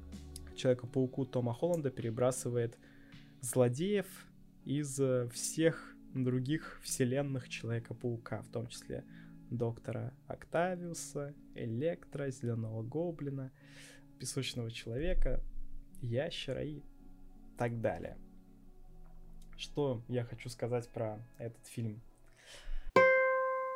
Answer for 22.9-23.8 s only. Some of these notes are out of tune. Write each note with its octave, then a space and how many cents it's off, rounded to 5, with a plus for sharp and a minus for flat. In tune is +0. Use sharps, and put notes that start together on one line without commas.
C5 +0